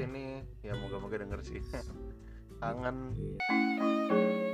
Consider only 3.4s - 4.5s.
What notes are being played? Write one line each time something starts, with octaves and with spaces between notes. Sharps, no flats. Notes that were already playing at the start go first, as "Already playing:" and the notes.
Already playing: F#5
A3 C#4 E4
A3 C#4 E4 D#5
F#3 A3 D#4 G#4 C#5